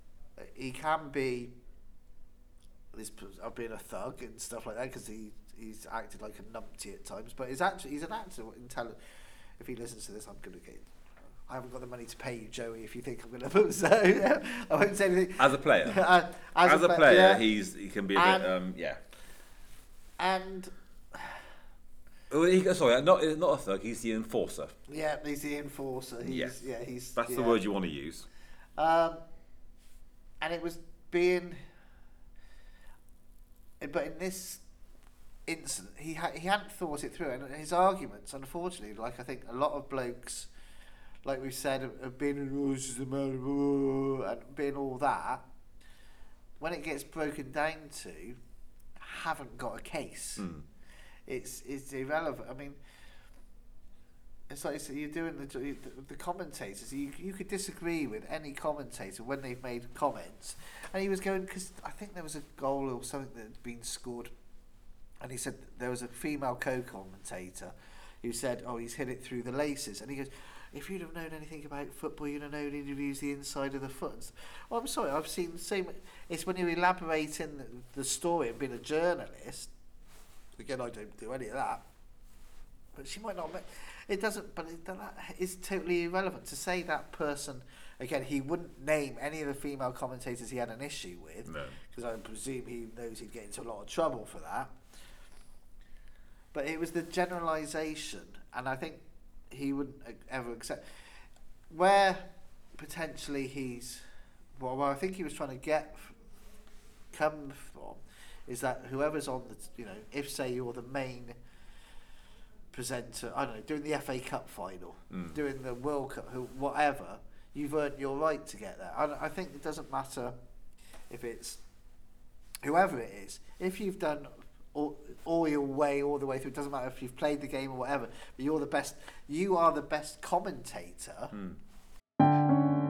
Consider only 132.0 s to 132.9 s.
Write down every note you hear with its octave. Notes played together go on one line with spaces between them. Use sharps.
D3 G5
C#4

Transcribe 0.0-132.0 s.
he can be this of being a thug and stuff like that because he he's acted like a numpty at times. But he's actually he's an actor intelligent. If he listens to this, I'm gonna get. I haven't got the money to pay you, Joey. If you think I'm gonna, put, so yeah, I won't say anything. As a player, Uh, as, a, pla- player, yeah. he's he can be a And- bit um, yeah. and Oh, he, sorry, not not a thug. He's the enforcer. yeah, he's the enforcer. He's, Yeah. yeah, he's That's the word you want to use. Um, and it was being, But in this incident, he ha- he hadn't thought it through, and his arguments, unfortunately, like I think a lot of blokes, like we said, have been oh, and been all that. When it gets broken down to, haven't got a case. Mm. It's it's irrelevant. I mean, it's like so you're doing the, the, the commentators. You, you could disagree with any commentator when they've made comments. And he was going, because I think there was a goal or something that had been scored. And he said there was a female co commentator who said, Oh, he's hit it through the laces. And he goes, If you'd have known anything about football, you'd have known he'd have used the inside of the foot. Well, I'm sorry, I've seen the same. It's when you're elaborating the story and being a journalist. Again, I don't do any of that. But she might not. ma- It doesn't. But it, that is totally irrelevant to say that person. Again, he wouldn't name any of the female commentators he had an issue with, No. because I presume he knows he'd get into a lot of trouble for that. But it was the generalisation, and I think he wouldn't ever accept where potentially he's. Well, where I think he was trying to get come from is that whoever's on the, you know, if say you're the main presenter, I don't know, doing the FA Cup final, Mm. doing the World Cup, whatever, you've earned your right to get there. I, I think it doesn't matter if it's whoever it is. If you've done all, all your way, all the way through, it doesn't matter if you've played the game or whatever, but you're the best, you are the best commentator, Hmm.